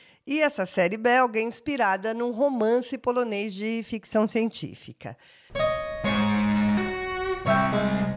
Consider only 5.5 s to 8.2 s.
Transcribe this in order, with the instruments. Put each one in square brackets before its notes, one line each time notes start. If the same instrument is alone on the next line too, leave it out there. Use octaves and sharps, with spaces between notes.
[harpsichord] C#5 D#5
[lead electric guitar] G#3 C5 [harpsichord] C#5 C#6
[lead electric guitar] F#4
[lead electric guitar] C3 G3 [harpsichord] C#5 E5 G5
[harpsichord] G#3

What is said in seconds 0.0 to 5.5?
E essa série belga é inspirada num romance polonês de ficção científica.